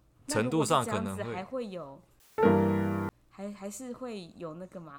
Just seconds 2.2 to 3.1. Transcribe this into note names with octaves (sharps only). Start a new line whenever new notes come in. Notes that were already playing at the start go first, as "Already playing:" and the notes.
A4
G2 E3 G3 A#3 A#4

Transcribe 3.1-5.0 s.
还还是会有那个嘛？